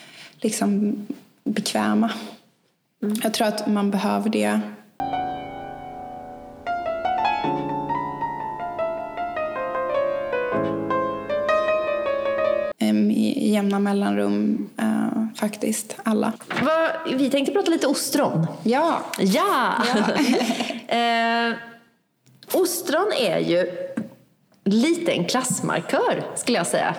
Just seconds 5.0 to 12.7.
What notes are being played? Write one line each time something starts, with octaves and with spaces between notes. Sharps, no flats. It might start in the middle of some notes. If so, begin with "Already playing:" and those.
Already playing: E2 C#3 F#3 F#5 G5
F#5
F5
E5
F#5
A5
G#5
D3 F3 G#3 C#4 A5
A5
A#5
B5
A#5
A5
F5
E5
F5
F5
D#5
C5
C5
D5
C#5
B4
A2 E3 G#3 C#4 C5
C5
D5
D#5
D#5
D5
C#5
C#5
D#5
D5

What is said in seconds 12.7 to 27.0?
i jämna mellanrum uh, faktiskt, alla. Va, vi tänkte prata lite ostron. Ja! Ja! ja. eh, ostron är ju lite en klassmarkör skulle jag säga.